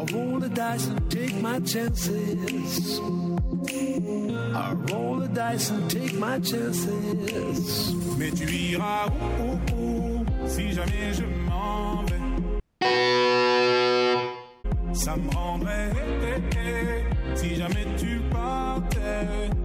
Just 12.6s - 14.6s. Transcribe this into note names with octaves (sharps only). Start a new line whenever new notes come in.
F#4 B4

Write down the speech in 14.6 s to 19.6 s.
ça me rendrait si jamais tu partais.